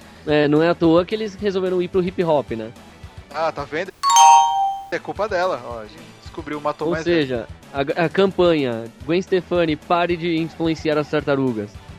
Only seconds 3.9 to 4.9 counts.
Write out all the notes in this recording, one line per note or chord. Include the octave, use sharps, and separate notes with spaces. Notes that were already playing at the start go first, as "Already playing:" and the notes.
C#6
A#5
G5